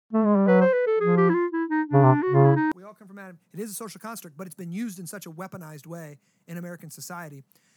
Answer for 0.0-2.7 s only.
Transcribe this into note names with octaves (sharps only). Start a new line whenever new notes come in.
A3
G#3
G3
F#3 B4
C5
B4
A4
F3 G#4
G4
E4
F4
E4
D#4
D4
C#3
C3
F#4
C#3 F4
E4
D#4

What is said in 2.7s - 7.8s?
we all come from Adam. It is a social construct, but it's been used in such a weaponized way in American society